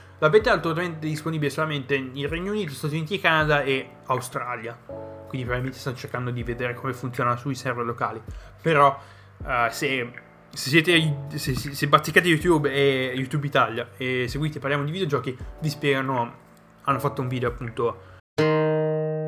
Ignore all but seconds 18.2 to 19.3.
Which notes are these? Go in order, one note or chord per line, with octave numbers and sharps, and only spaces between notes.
D#3 C6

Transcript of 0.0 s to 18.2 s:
La beta è attualmente disponibile solamente in Regno Unito, Stati Uniti, Canada e Australia. Quindi probabilmente stanno cercando di vedere come funziona sui server locali. Però uh, se, se, siete se, se bazzicate YouTube e YouTube Italia e seguite parliamo di videogiochi, vi spiegano. Hanno fatto un video appunto